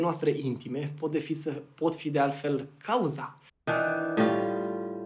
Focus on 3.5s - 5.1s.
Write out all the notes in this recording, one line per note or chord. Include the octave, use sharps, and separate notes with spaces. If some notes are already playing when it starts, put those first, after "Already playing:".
D#3 E3 D4
A2 G3 F4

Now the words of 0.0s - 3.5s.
noastre intime pot, de fi, să, pot fi de altfel cauza